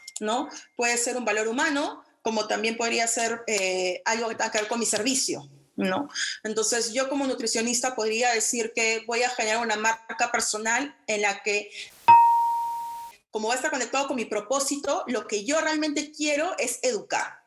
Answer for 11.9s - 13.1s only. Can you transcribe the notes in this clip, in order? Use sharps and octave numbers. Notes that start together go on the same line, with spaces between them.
A#5